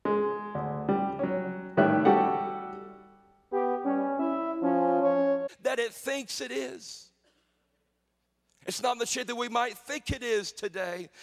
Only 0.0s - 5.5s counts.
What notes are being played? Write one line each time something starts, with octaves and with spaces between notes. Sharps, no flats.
G#3
D2
G3
F#3 C#4
A2 D#3 G3 C#5 E5 F#6
G3 F#4 G4 A4 F#5
B3 G4
G3 C#4
E4 E5
F3 C#4
C#5